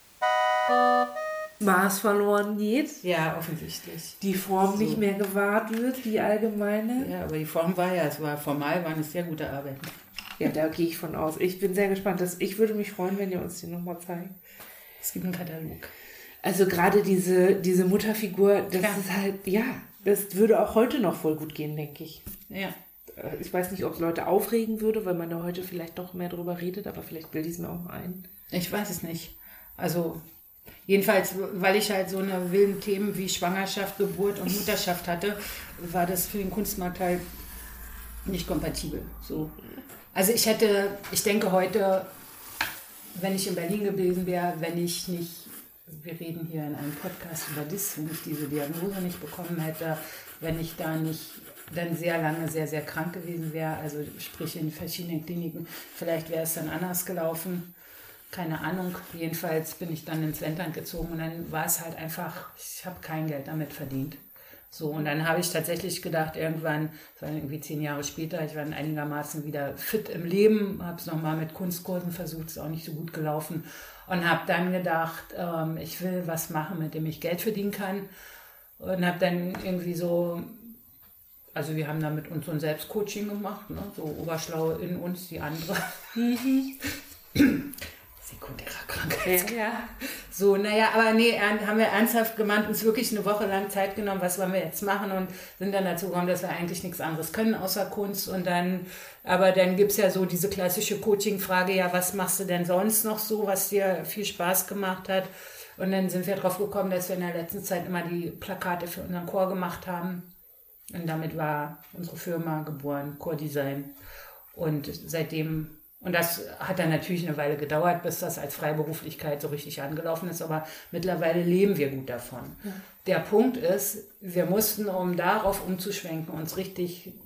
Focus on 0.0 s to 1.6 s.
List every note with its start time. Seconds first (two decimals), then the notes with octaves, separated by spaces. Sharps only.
0.22 D#5 F#5 B5
0.68 B3 D5
1.16 D#5